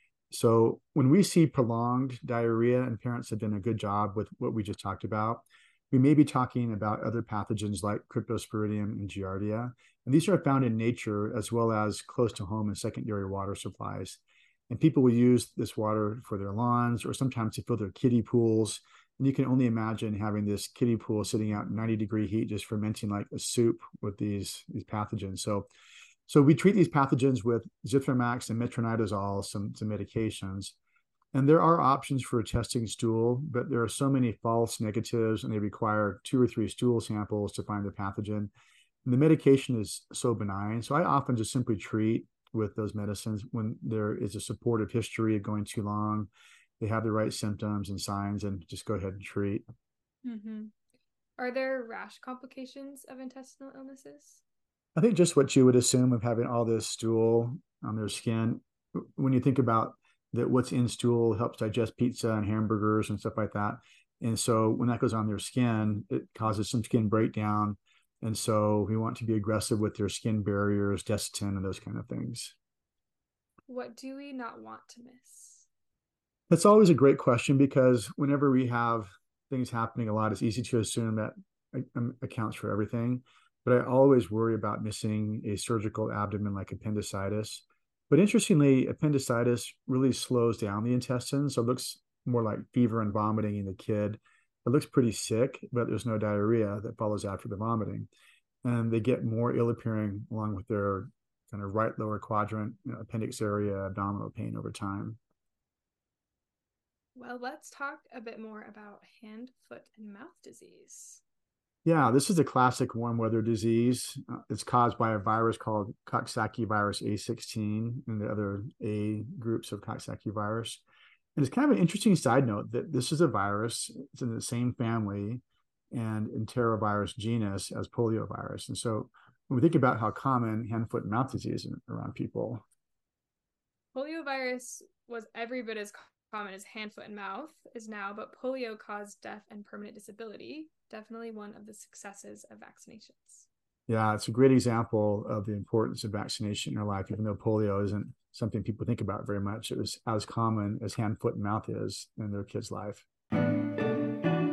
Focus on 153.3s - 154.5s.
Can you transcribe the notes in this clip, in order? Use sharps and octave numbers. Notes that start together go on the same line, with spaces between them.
A2 E3 B3 D4
B2 A3 D4 A4
E3 D4 F#4 D5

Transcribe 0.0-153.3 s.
So when we see prolonged diarrhea, and parents have done a good job with what we just talked about, we may be talking about other pathogens like Cryptosporidium and Giardia. And these are found in nature as well as close to home in secondary water supplies. And people will use this water for their lawns or sometimes to fill their kiddie pools and you can only imagine having this kiddie pool sitting out 90 degree heat, just fermenting like a soup with these, these pathogens. So, so we treat these pathogens with zithromax and metronidazole, some, some medications. And there are options for a testing stool, but there are so many false negatives and they require two or three stool samples to find the pathogen. And the medication is so benign. So I often just simply treat with those medicines when there is a supportive history of going too long they have the right symptoms and signs and just go ahead and treat. Mm-hmm. Are there rash complications of intestinal illnesses? I think just what you would assume of having all this stool on their skin. When you think about that, what's in stool helps digest pizza and hamburgers and stuff like that. And so when that goes on their skin, it causes some skin breakdown. And so we want to be aggressive with their skin barriers, Desitin, and those kind of things. What do we not want to miss? That's always a great question because whenever we have things happening a lot, it's easy to assume that um, accounts for everything. But I always worry about missing a surgical abdomen like appendicitis. But interestingly, appendicitis really slows down the intestines, So it looks more like fever and vomiting in the kid. It looks pretty sick, but there's no diarrhea that follows after the vomiting. And they get more ill appearing along with their kind of right lower quadrant, you know, appendix area, abdominal pain over time. Well, let's talk a bit more about hand, foot, and mouth disease. Yeah, this is a classic warm weather disease. Uh, it's caused by a virus called Coxsackie virus A16 and the other A groups of Coxsackie virus. And it's kind of an interesting side note that this is a virus. It's in the same family and enterovirus genus as poliovirus. And so when we think about how common hand, foot, and mouth disease is around people, poliovirus was every bit as common as hand, foot, and mouth is now, but polio caused death and permanent disability definitely one of the successes of vaccinations. Yeah, it's a great example of the importance of vaccination in our life, even though polio isn't something people think about very much. It was as common as hand, foot, and mouth is in their kid's life.